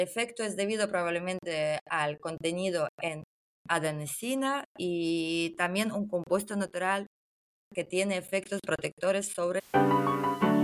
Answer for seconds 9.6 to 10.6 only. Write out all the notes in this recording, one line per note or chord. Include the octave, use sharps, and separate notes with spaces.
C#3 G3 B3 D4 G5
B5
C#6
B5
D3 F#3 A3 D4